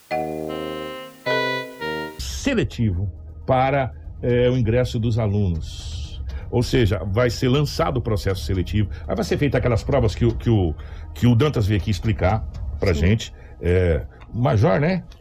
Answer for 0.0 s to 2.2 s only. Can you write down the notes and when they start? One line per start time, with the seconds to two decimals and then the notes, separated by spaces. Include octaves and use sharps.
0.11 D#2 D#5 F#5
0.49 C4
1.26 C3 A4 B4 D#5
1.81 D#2 A#4